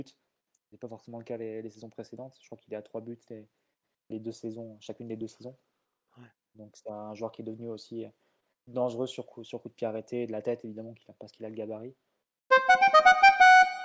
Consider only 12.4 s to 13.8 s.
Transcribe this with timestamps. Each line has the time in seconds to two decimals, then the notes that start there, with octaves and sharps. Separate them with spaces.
12.51 C5
12.69 F#5
12.82 G5
12.94 D#5
13.06 F#5
13.23 G5
13.40 F#5